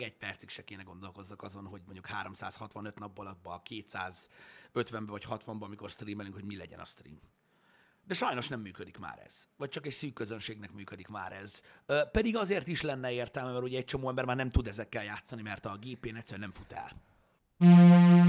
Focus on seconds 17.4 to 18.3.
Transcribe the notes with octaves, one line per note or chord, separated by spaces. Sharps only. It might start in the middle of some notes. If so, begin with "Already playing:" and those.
F3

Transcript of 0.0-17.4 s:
egy percig se kéne gondolkozzak azon, hogy mondjuk 365 napból abban a 250-ben vagy 60-ban, amikor streamelünk, hogy mi legyen a stream. De sajnos nem működik már ez. Vagy csak egy szűk közönségnek működik már ez. Pedig azért is lenne értelme, mert ugye egy csomó ember már nem tud ezekkel játszani, mert a gépén egyszerűen nem fut el.